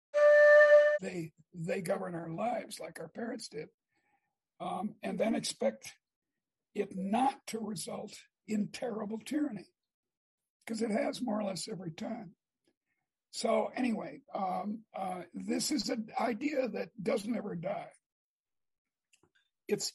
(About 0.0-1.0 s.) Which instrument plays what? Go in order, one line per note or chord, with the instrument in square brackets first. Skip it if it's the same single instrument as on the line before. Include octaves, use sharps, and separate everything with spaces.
[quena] D5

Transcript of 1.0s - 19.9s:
they they govern our lives like our parents did um, and then expect it not to result in terrible tyranny because it has more or less every time. So anyway, um, uh, this is an idea that doesn't ever die. it's